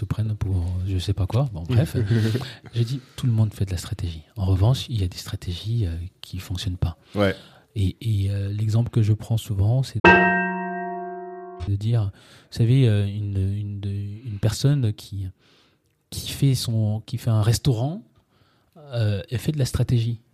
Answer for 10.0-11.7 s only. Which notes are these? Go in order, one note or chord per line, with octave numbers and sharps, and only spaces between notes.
F#3 F4 A#5 G6 A#6 E7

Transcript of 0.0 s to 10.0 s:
prennent pour je sais pas quoi. Bon, bref, j'ai dit tout le monde fait de la stratégie. En revanche, il y a des stratégies euh, qui fonctionnent pas. Ouais. Et, et euh, l'exemple que je prends souvent, c'est